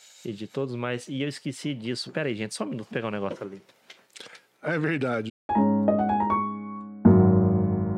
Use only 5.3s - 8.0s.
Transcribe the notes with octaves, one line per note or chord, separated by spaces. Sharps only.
G#5
G#2 G#3 C#4 A#5
D#5
F#5
G#5
A#5
C#6
G#1 F#2 F#3